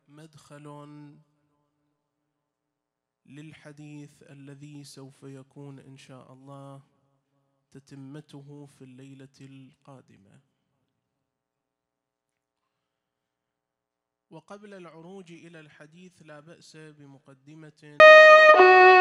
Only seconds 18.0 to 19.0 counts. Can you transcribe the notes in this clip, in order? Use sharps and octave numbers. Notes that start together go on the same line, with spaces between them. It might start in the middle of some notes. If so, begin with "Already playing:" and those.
Already playing: D#5
F#4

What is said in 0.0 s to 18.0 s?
مدخل للحديث الذي سوف يكون إن شاء الله تتمته في الليلة القادمة. وقبل العروج إلى الحديث لا بأس بمقدمة